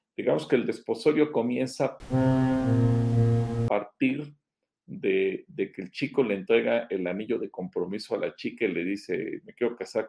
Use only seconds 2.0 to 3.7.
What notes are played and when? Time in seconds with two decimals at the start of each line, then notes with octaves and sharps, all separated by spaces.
2.11 C3
2.60 A#2
3.09 A#2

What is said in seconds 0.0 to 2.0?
Digamos que el desposorio comienza a